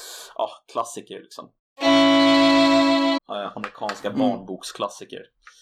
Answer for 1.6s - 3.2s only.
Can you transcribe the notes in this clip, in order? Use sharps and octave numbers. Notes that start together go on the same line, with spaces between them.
C#4 E4